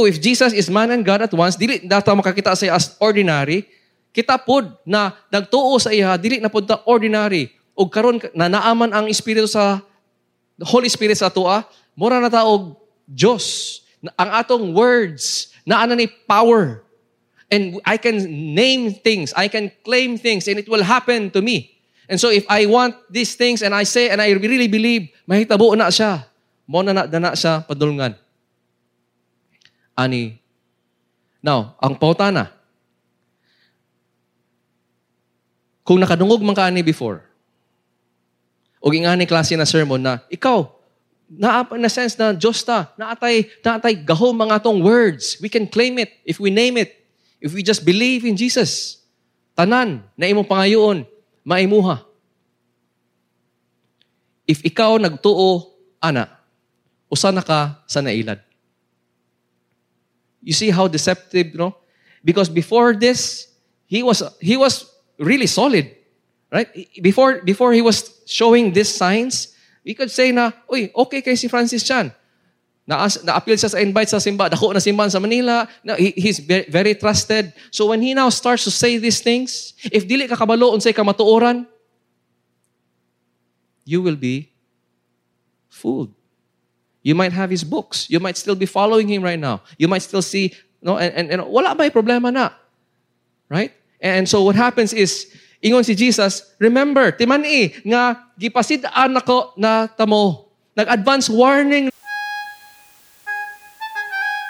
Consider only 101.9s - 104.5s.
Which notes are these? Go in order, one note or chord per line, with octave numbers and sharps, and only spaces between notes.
G#5
G#5
A5
G#5
G5
G#5